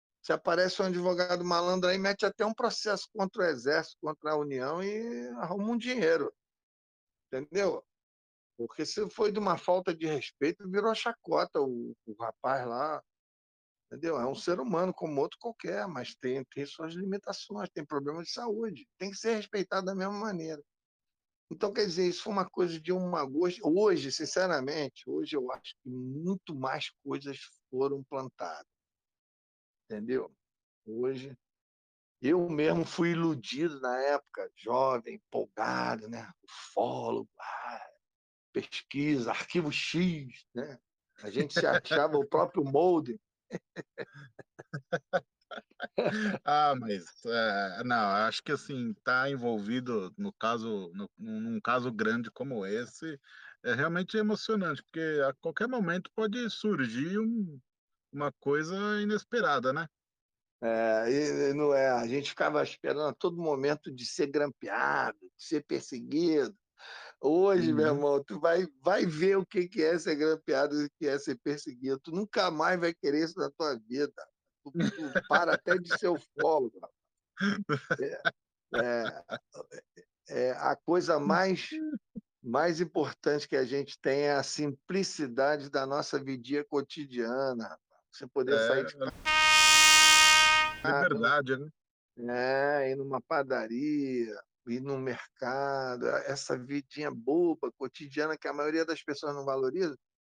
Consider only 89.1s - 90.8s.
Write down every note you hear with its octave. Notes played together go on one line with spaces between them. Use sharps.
D#4